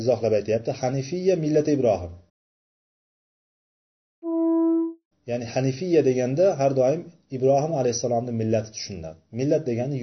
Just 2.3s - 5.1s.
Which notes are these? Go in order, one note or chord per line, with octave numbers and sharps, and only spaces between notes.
E4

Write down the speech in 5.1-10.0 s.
Ya'ni hanifiya deganda har doim ibrohim alayhissalomni millati tushuniladi millat degani